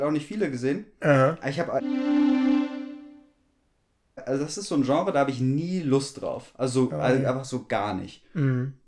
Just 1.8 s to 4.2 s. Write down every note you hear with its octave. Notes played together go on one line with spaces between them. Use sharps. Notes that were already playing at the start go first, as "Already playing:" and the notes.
Already playing: C4 D4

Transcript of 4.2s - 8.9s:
also das ist so ein Genre, da habe ich nie Lust drauf. Also, Oh, also ja. einfach so gar nicht. Mhm.